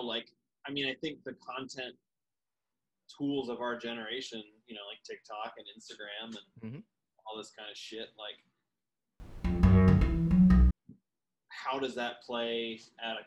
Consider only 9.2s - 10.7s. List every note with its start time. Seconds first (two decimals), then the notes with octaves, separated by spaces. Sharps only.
9.44 F2
9.63 F#2
9.88 D3
10.01 E3
10.31 F#3
10.50 B1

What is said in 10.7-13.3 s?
how does that play at a